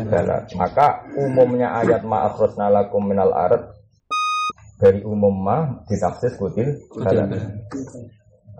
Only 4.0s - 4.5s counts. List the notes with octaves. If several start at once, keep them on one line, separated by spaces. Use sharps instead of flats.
D#6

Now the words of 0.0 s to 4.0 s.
Maka umumnya ayat maaf lakum minal arat